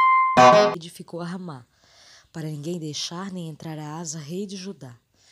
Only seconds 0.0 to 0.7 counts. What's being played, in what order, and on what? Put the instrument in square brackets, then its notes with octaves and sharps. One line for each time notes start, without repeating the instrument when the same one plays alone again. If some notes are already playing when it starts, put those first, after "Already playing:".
Already playing: [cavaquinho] C6
[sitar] B2 B3
G#3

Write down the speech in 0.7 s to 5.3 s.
edificou a Ramá, para ninguém deixar nem entrar a Asa, rei de Judá.